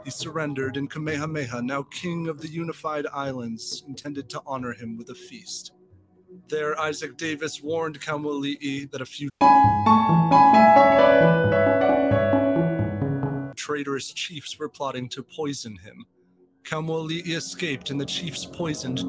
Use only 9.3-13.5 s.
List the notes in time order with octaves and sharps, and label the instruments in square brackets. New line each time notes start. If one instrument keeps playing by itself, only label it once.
[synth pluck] C#4 [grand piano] G#5 B5
[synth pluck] G#2
[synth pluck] A3 [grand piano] A5 C#6
[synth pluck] E3
[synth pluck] C#4 [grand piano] G#5 B5
[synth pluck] A3 [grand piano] E5 G#5
[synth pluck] C#4 [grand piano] C#5 E5
[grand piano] C#5
[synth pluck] C#4 [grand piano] B4 D5
[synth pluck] E3 [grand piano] B4
[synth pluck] G#2
[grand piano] C#5 E5
[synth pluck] C#4
[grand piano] D5 F#5
[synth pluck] C#4
[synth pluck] G#2 [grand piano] C#5 E5
[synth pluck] C#4
E3
G#2
C#3
C#3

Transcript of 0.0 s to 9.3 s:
He surrendered, and Kamehameha, now king of the unified islands, intended to honor him with a feast. There, Isaac Davis warned Kaumuali'i that a few